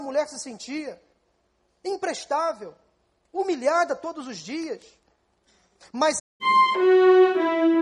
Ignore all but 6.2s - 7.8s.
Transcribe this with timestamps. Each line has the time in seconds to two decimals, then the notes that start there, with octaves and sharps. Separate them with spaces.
6.43 C6
6.77 F#4
7.38 E4